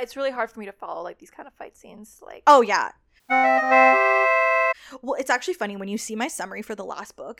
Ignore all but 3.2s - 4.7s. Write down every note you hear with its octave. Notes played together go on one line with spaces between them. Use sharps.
C4 F#5
E5
C4 D#5
C5 E5
G4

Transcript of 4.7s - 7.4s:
Well, it's actually funny when you see my summary for the last book.